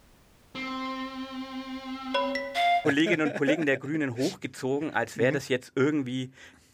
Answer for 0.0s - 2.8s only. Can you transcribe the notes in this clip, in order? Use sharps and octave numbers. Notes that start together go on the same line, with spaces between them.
C4
C#5 B5
B6
F5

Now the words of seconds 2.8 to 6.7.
Kolleginnen und Kollegen der Grünen hochgezogen, als wäre mhm. das jetzt irgendwie